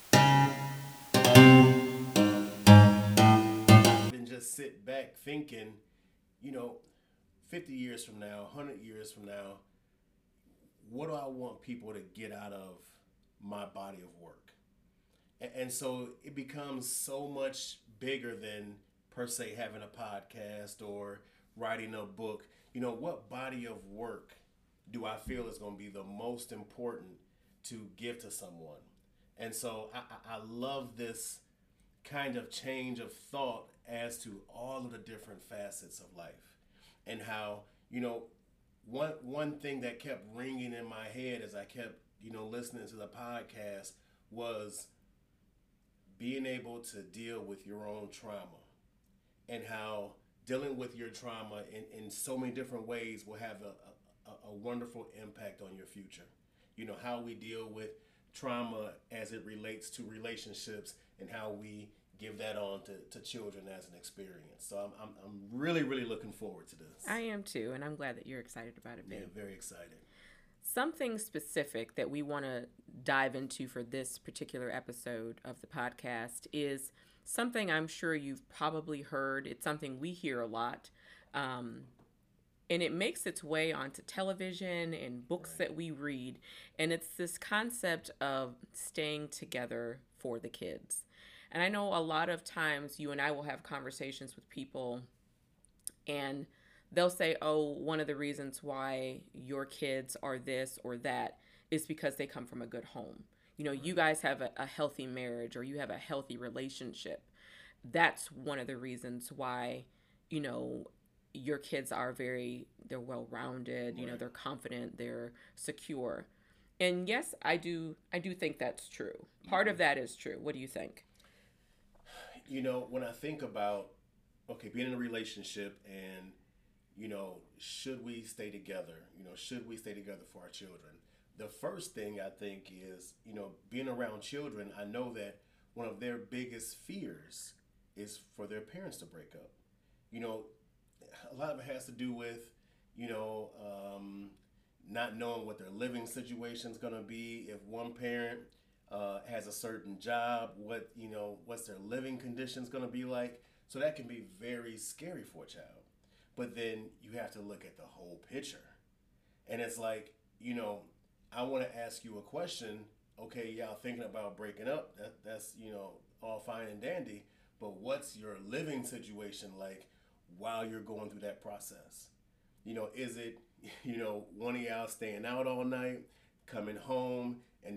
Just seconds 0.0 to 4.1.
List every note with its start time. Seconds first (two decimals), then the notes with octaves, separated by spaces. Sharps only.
0.13 C#3
1.14 C3
1.24 B2
1.35 C3
2.16 G#2
2.67 G#2
3.17 A2
3.68 A2
3.85 A#2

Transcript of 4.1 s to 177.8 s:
been just sit back thinking, you know, 50 years from now, 100 years from now, what do I want people to get out of my body of work? A- And so it becomes so much bigger than per se having a podcast or writing a book. You know, what body of work do I feel is going to be the most important to give to someone? And so I, I love this kind of change of thought as to all of the different facets of life and how, you know, one one thing that kept ringing in my head as I kept, you know, listening to the podcast was being able to deal with your own trauma and how dealing with your trauma in, in so many different ways will have a, a, a wonderful impact on your future. You know, how we deal with trauma as it relates to relationships and how we give that on to, to children as an experience. So I'm, I'm, I'm really, really looking forward to this. I am too, and I'm glad that you're excited about it, babe. yeah, very excited. something specific that we want to dive into for this particular episode of the podcast is something I'm sure you've probably heard. It's something we hear a lot. Um, and it makes its way onto television and books that we read. And it's this concept of staying together for the kids. And I know a lot of times you and I will have conversations with people and they'll say, oh, one of the reasons why your kids are this or that is because they come from a good home. You know, you guys have a, a healthy marriage or you have a healthy relationship. That's one of the reasons why, you know, your kids are very, they're well rounded, you know, they're confident, they're secure. And yes, I do, I do think that's true. Part of that is true. What do you think? you know, when I think about okay, being in a relationship and you know, should we stay together? You know, should we stay together for our children? The first thing I think is, you know, being around children, I know that one of their biggest fears is for their parents to break up. You know, a lot of it has to do with, you know, um, not knowing what their living situation is going to be. If one parent uh, has a certain job, what you know, what's their living conditions going to be like? So that can be very scary for a child. But then you have to look at the whole picture, and it's like, you know, I want to ask you a question. Okay, y'all thinking about breaking up? That, that's you know all fine and dandy. But what's your living situation like while you're going through that process? You know, is it, you know, one of y'all staying out all night, coming home, and